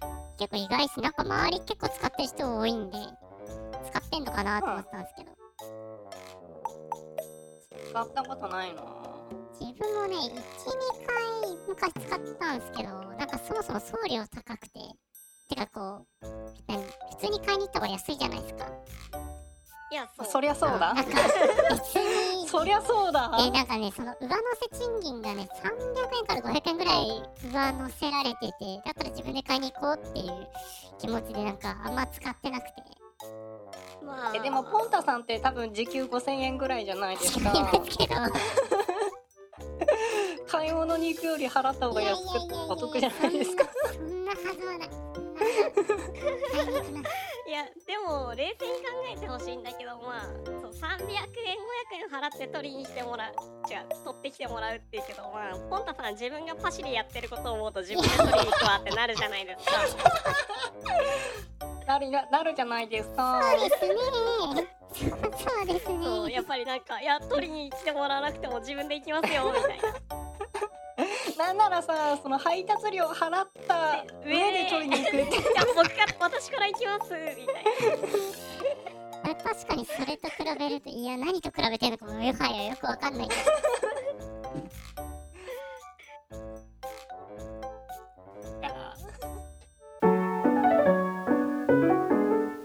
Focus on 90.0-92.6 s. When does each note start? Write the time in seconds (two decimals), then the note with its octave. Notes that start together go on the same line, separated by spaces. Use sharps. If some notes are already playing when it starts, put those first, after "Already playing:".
90.02 F#3 A4
90.44 B3 D4
90.56 G#5
90.63 F#5
90.71 E5
90.78 D5
90.85 F#3 C#5
91.27 B3 D4
91.69 C#3 B4
91.82 E4
91.89 F#4
92.10 G#3 B3 D4 G#4
92.31 A4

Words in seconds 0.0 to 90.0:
結構意外っすなんか周り結構使ってる人多いんで使ってんのかなと思ってたんですけど。使ったことないな。自分もね12 回昔使ったんですけどなんかそもそも送料高くててかこう何普通に買いに行った方が安いじゃないですか。いやそう。そりゃそうだ。なんか別にそりゃそうだ。えなんかねその上乗せ賃金がね300 円から500円ぐらい上乗せられててだったら自分で買いに行こうっていう 気持ちでなんかあんま使ってなくて。まあ。えでもポンタさんって多分時給5000円ぐらいじゃないです違いかますけど。買い物に行くより払った方が安くてお得じゃないですか。そんなはずはない いやでも冷静に考えてほしいんだけどまあそう300円500 円払って取りに来てもらう違う取ってきてもらうって言うけどまあポンタさん自分がパシリやってることを思うと自分で取りに行くわってなるじゃないですか。なるななるじゃないですか。そうですねそうそうですね。そうやっぱりなんかいや取りに来てもらわなくても自分で行きますよみたいななんならさその配達料払った上で取りに行くって。いや僕から私から行きますみたいな。あ 確かにそれと比べるといや何と比べてるのかもよはやよくわかんない。けど